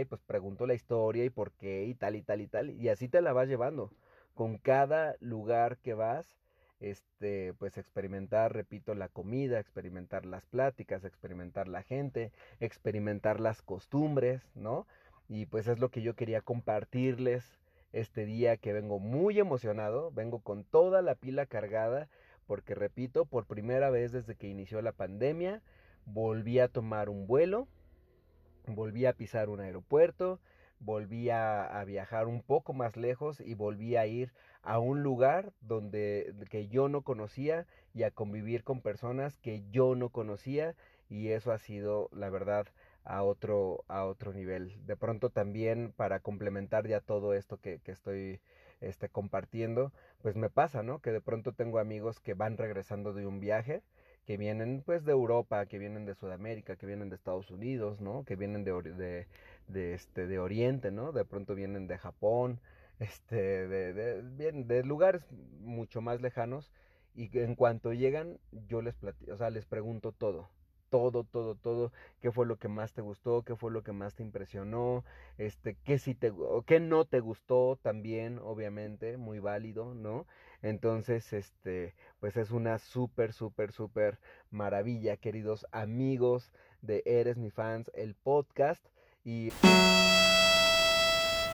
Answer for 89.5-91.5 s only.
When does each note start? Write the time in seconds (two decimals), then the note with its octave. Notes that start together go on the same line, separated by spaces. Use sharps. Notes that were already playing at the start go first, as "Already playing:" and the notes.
89.63 F#3 E5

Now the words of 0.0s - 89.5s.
y pues pregunto la historia y por qué y tal y tal y tal. Y así te la vas llevando. Con cada lugar que vas, este, pues experimentar, repito, la comida, experimentar las pláticas, experimentar la gente, experimentar las costumbres, ¿no? Y pues es lo que yo quería compartirles este día que vengo muy emocionado, vengo con toda la pila cargada, porque repito, por primera vez desde que inició la pandemia, volví a tomar un vuelo, volví a pisar un aeropuerto, volví a, viajar un poco más lejos y volví a ir a un lugar donde que yo no conocía y a convivir con personas que yo no conocía y eso ha sido la verdad a otro a otro nivel. De pronto también para complementar ya todo esto que, que estoy este compartiendo pues me pasa no que de pronto tengo amigos que van regresando de un viaje que vienen pues de Europa, que vienen de Sudamérica, que vienen de Estados Unidos, ¿no? Que vienen de, de, de este, de Oriente, ¿no? De pronto vienen de Japón, este, de, de, bien, de lugares mucho más lejanos y en cuanto llegan yo les platico, o sea, les pregunto todo, todo, todo, todo, qué fue lo que más te gustó, qué fue lo que más te impresionó, este, qué sí te, qué no te gustó también, obviamente, muy válido, ¿no? Entonces, este, pues es una súper, súper, súper maravilla, queridos amigos de Eres mi fans, el podcast. Y